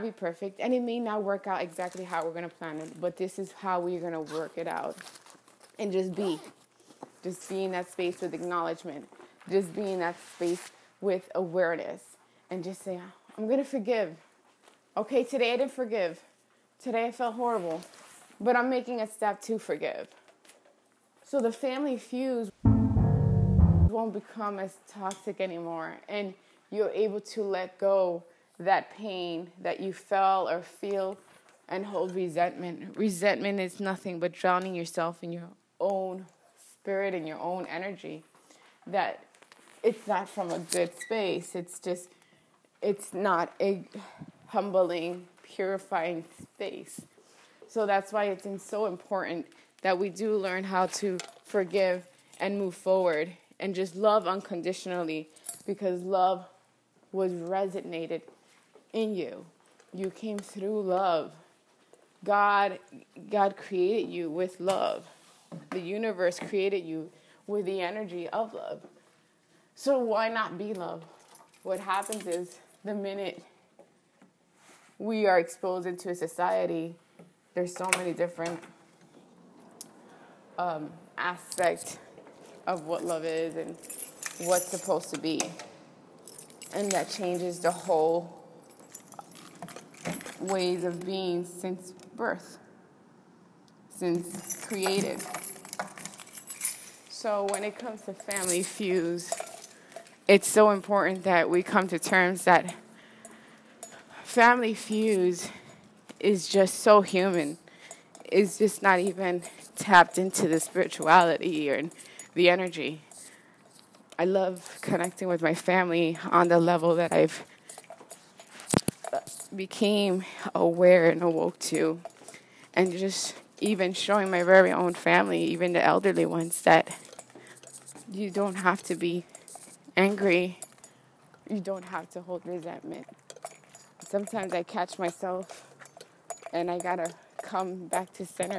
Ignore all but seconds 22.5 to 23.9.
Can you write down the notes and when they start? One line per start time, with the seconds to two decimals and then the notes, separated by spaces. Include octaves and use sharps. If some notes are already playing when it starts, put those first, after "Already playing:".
22.65 G#2 A3 C4
22.96 G1 A#2 C#3 F#3
23.58 E2 G2 F3